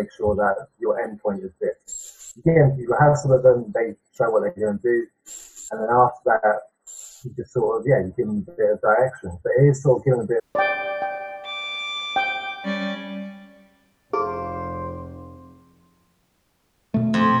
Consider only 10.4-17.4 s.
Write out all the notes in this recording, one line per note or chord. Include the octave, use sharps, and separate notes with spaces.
D5 G5
G5
D6
G5
G3 C#4 D5
F1 F4 G#4 C5
B2 A3
F2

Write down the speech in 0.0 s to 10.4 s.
to make sure that your end point is this. Again, you rehearsal with them, they show what they're going to do, and then after that, you just sort of, yeah, you give them a bit of direction. But it is sort of giving a bit